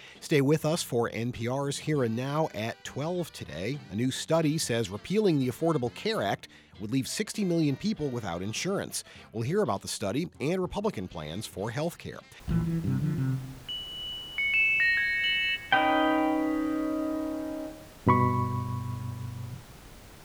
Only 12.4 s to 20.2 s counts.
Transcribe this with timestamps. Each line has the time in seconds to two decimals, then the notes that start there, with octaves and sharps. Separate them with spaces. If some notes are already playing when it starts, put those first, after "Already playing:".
12.48 D1 A#1 E3 F3
12.66 E3
12.84 G2 C3
13.01 D3 F3
13.18 C3
13.69 F#7
14.38 C#7
14.54 E7
14.80 A#6
14.97 G#6
15.24 F#7
15.72 C#4 D#4 B4 G5
18.06 G2 B2 B5 C#6